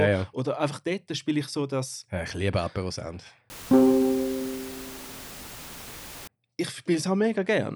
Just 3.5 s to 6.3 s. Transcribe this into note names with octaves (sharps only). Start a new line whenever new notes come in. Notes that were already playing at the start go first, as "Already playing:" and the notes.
C4 G4